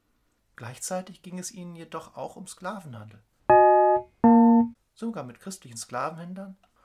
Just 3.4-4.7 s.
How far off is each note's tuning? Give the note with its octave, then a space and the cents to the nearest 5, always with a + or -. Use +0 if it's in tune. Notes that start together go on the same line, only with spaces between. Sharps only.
F#4 -20 D#5 -10 G#5 +30
A#3 +0 A5 +35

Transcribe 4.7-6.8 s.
sogar mit christlichen Sklavenhändlern,